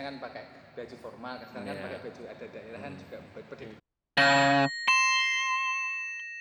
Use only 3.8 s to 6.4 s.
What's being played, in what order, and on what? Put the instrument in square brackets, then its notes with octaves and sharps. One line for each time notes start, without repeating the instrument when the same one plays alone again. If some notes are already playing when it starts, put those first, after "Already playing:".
[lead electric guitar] C#3 [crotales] A#6
[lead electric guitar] C6 [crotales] E7